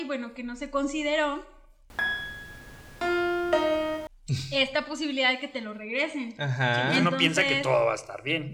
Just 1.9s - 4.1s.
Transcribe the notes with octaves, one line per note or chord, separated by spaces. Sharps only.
G#6
F4
D#4